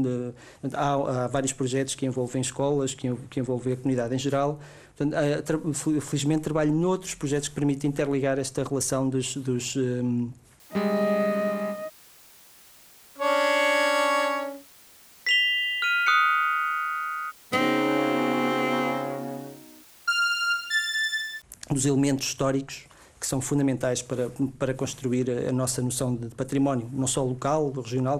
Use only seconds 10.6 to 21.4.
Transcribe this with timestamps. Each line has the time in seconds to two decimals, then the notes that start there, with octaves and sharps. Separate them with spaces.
10.75 G3 G#3 D#5
13.18 C#4 D4 C#5
15.26 B6 F7 G7
15.82 F6 D#7
16.07 D#6 F#6 C#7
17.53 C#3 B3 C4 D#4 F#4
20.07 F6
20.70 A6